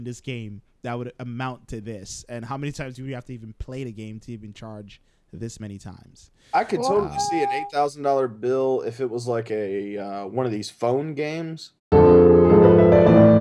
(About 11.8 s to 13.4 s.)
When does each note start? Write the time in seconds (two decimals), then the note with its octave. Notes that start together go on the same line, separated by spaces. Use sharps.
11.92 F2 D3 F3 A4
12.11 G#4
12.31 G#4
12.45 G#4
12.50 G#2 F3 A4
12.64 B4
12.78 E5
12.92 D5
13.06 A2 E3 D5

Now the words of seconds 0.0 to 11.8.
in this game that would amount to this? And how many times do we have to even play the game to even charge this many times? I could totally see an eight thousand dollar bill if it was like a uh, one of these phone games.